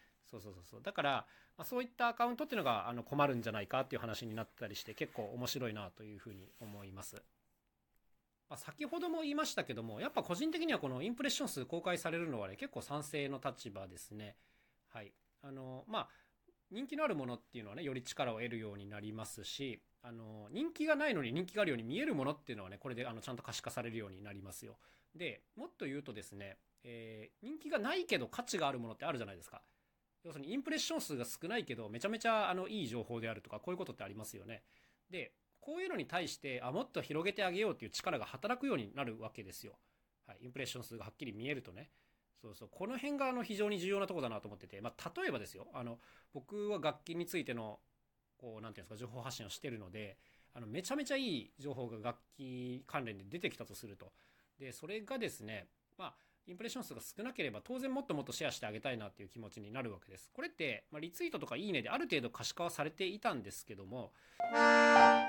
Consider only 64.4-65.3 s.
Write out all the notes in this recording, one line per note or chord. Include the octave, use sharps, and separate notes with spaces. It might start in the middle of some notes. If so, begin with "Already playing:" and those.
Already playing: F5
A#3 D4
G5 A#5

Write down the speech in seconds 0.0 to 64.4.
そうそうそうそうだから、まあ、そういったアカウントっていうのがあの困るんじゃないかっていう話になったりして結構面白いなというふうに思います。まあ、先ほども言いましたけども、やっぱ個人的にはこのインプレッション数公開されるのはね、結構賛成の立場ですね。はい。あの、まあ、人気のあるものっていうのはね、より力を得るようになりますし、あの、人気がないのに人気があるように見えるものっていうのはね、これであのちゃんと可視化されるようになりますよ。で、もっと言うとですね、えー人気がないけど価値があるものってあるじゃないですか。要するにインプレッション数が少ないけど、めちゃめちゃあのいい情報であるとか、こういうことってありますよね。で、こういうのに対して、あ、もっと広げてあげようっていう力が働くようになるわけですよ。はい。インプレッション数がはっきり見えるとね。そうそう。この辺があの非常に重要なとこだなと思ってて、まあ、例えばですよ。あの、僕は楽器についての、こう、なんていうんですか、情報発信をしてるので、あの、めちゃめちゃいい情報が楽器関連で出てきたとすると。で、それがですね、まあ、インプレッション数が少なければ当然もっともっとシェアしてあげたいなっていう気持ちになるわけです。これって、まあ、リツイートとかいいねである程度可視化はされていたんですけども、